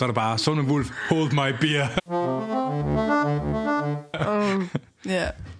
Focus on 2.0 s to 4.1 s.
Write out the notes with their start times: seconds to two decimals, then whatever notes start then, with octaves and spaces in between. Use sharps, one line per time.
2.09 F3
2.22 C3
2.37 A3
2.51 C4
2.66 D3
2.80 D2
2.94 A3
3.07 D4
3.22 D3
3.36 D2
3.51 A3
3.65 D4
3.79 D3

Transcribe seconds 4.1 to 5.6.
Oh, ja,